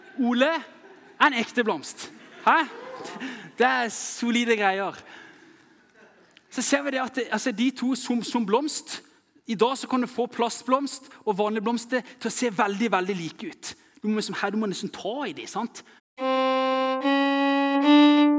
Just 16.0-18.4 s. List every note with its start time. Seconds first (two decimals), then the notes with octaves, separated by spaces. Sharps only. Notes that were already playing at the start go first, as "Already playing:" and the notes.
16.20 C4
17.02 C#4
17.82 D4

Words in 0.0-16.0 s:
Ole er en ekte blomst. Hæ? Det er solide greier. Så ser vi det at det, altså de to som, som, blomst I dag så kan du få plastblomst og vanlige blomster til å se veldig veldig like ut. Du må, liksom, her, du må nesten ta i dem. sant?